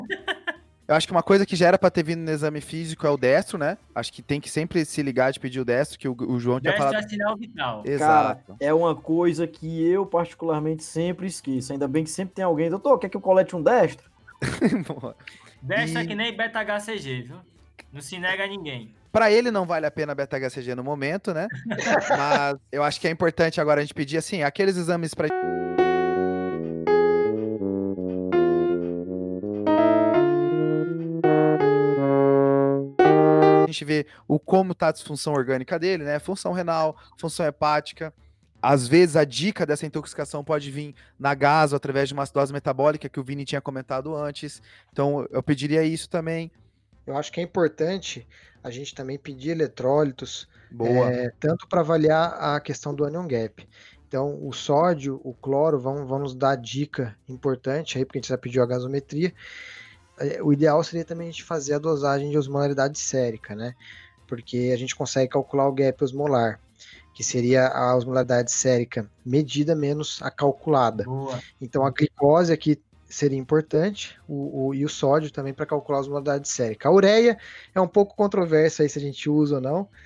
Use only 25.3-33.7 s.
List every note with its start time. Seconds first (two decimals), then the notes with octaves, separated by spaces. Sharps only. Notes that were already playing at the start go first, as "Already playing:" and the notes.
Already playing: F#4
25.42 F2
25.78 F2 F#4
26.15 F#2
26.52 E2
26.87 F2 G#4
27.24 A2
27.60 G2
27.97 F#2
28.32 E2 F4
28.69 F2
29.06 F#2
29.42 G#2
29.67 D#4
29.78 A2 E4
30.14 D3 F4
30.51 D#3
30.87 E3
31.24 D#3 F#4
31.59 D3 G#4
31.96 C#3
32.99 F#4
33.05 D#3 G4
33.42 G4